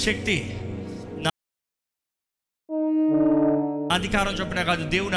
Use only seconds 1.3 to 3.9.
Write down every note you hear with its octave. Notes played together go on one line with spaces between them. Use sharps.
D#4
D3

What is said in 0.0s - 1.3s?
శక్తి. నా